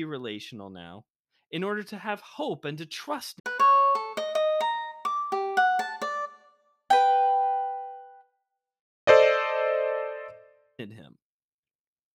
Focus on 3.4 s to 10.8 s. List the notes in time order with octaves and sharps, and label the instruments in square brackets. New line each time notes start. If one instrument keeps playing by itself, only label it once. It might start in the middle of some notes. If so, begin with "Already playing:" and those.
[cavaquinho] B4
C#5
A4
D#5
D#5
A#5
D6
G4
F#5
A5
D5
[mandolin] B4 G5
[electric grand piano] A4 C5 D5 D#5